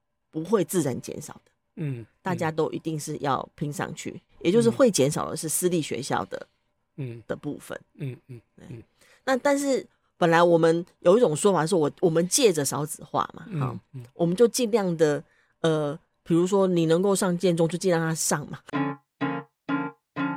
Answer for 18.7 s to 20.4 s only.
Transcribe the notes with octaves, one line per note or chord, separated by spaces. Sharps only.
D3 F3 A#3 C#4
D3 F3 A#3 C#4
D3 F3 A#3 C#4
D3 F3 A#3 C#4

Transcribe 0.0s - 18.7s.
不会自然减少的。嗯，大家都一定是要拼上去，嗯、也就是会减少的是私立学校的，嗯的部分。嗯嗯嗯，嗯。那但是本来我们有一种说法是我我们借着少子化嘛，好、嗯嗯，我们就尽量的呃，比如说你能够上建中，就尽量让他上嘛。